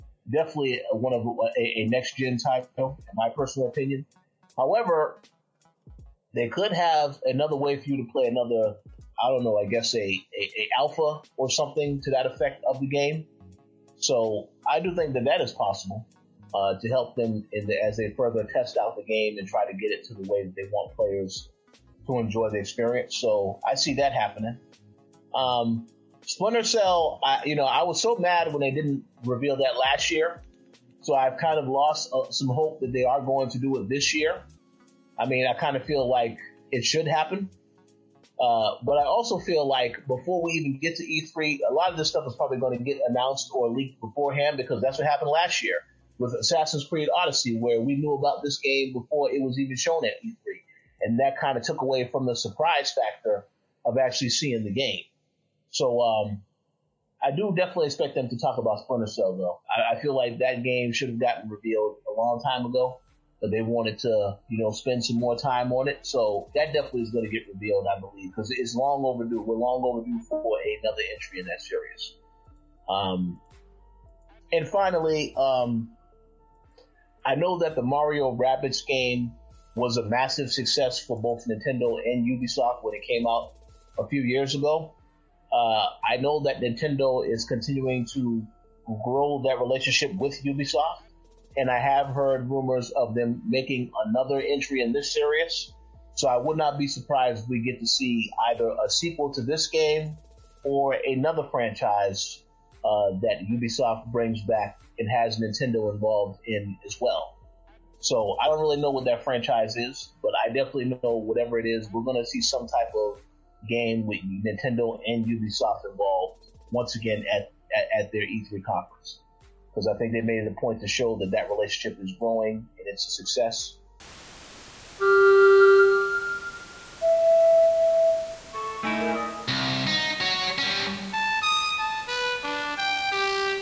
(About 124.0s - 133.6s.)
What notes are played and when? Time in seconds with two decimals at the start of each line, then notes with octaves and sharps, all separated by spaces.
125.01 G4 F6
127.02 E5
128.54 A4 C#6
128.83 A3 D#4 E4 G#5
129.00 A#4
129.14 D5 D#6
129.48 C2
129.87 D#4
130.20 F#4 C#5
130.58 G3 C#4
131.13 A5
131.42 D#6
131.79 A5
132.08 B4
132.43 D4
132.78 G5
133.12 G4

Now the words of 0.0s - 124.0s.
definitely one of a, a next gen title, in my personal opinion. However, they could have another way for you to play another I don't know, I guess a, a, a alpha or something to that effect of the game. So I do think that that is possible uh, to help them the, as they further test out the game and try to get it to the way that they want players to enjoy the experience. So I see that happening. Um, Splinter Cell, I, you know, I was so mad when they didn't reveal that last year. So I've kind of lost uh, some hope that they are going to do it this year. I mean, I kind of feel like it should happen. Uh, but I also feel like before we even get to E3, a lot of this stuff is probably going to get announced or leaked beforehand because that's what happened last year with Assassin's Creed Odyssey, where we knew about this game before it was even shown at E3. And that kind of took away from the surprise factor of actually seeing the game. So, um, I do definitely expect them to talk about Splinter Cell though. I, I feel like that game should have gotten revealed a long time ago but they wanted to, you know, spend some more time on it. So that definitely is going to get revealed, I believe, because it's long overdue. We're long overdue for another entry in that series. Um, and finally, um, I know that the Mario Rabbids game was a massive success for both Nintendo and Ubisoft when it came out a few years ago. Uh, I know that Nintendo is continuing to grow that relationship with Ubisoft and I have heard rumors of them making another entry in this series. So I would not be surprised if we get to see either a sequel to this game or another franchise uh, that Ubisoft brings back and has Nintendo involved in as well. So I don't really know what that franchise is, but I definitely know whatever it is, we're going to see some type of game with Nintendo and Ubisoft involved once again at, at, at their E3 conference because I think they made it a point to show that that relationship is growing and it's a success.